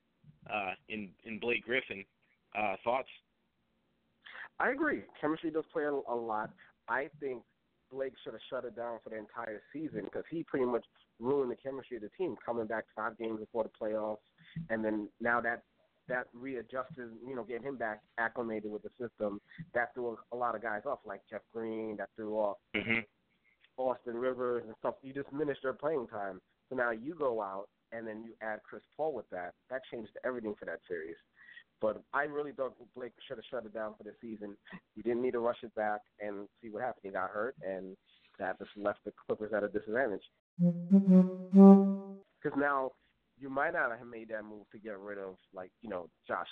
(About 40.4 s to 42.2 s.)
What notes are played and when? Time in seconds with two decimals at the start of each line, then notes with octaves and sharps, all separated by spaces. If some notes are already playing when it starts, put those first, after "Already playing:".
40.59 F3
40.90 G3
41.06 F#3
41.53 G3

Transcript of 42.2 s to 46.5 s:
Because now you might not have made that move to get rid of, like, you know, Josh